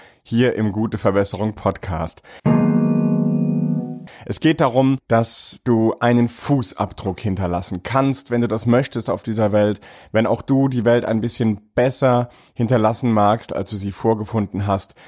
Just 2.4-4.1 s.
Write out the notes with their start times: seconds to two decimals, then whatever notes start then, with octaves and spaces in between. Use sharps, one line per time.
2.46 D#3 F3 F#3 G#3 A#3 B3